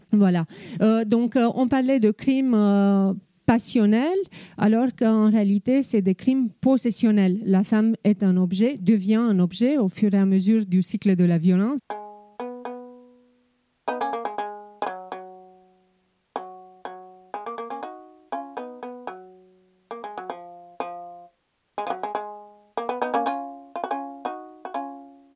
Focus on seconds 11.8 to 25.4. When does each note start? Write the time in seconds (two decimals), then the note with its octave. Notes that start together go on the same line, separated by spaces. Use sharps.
11.90 G#3
12.40 B3
12.65 B3
13.88 B3 D#4
14.01 A#3 C#4
14.13 A#3
14.25 G#3
14.38 G#3
14.82 G#3
14.86 F#3
15.12 F#3
16.36 F#3
16.85 F#3
17.34 G#3
17.46 A#3
17.58 A#3
17.70 A#3 C#4
17.83 D#4 F#4
18.32 C#4 F4
18.57 B3 D#4
18.83 B3
19.07 F#3
19.91 A#3
20.04 G#3
20.18 F#3
20.30 F3
20.80 F3
21.78 G#3
21.87 F3
21.90 F#3
22.03 G#3
22.15 G#3
22.77 A#3
22.89 B3
23.02 B3 D#4
23.14 A#3 C#4
23.26 C#4 F4
23.76 F4
23.84 F#4
23.91 C#4 F4
24.25 D#4 F#4
24.65 F#4
24.74 C#4 F4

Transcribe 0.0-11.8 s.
Voilà. Euh, donc, euh, on parlait de crimes euh, passionnels, alors qu'en réalité, c'est des crimes possessionnels. La femme est un objet, devient un objet au fur et à mesure du cycle de la violence.